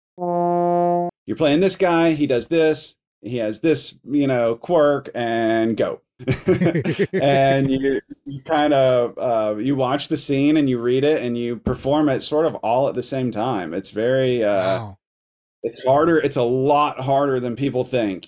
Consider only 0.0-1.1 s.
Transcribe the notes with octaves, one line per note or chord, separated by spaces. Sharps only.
F3